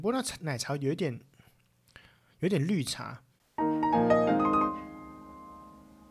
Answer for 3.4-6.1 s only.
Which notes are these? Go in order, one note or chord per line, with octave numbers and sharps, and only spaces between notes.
D#3 A#3 D#4 A#5
A#5
A#2 F3 A#3 D#4 G#5
D#5
D#3 G#3 C4 D#4 F5
D#6
C6
D#6
C6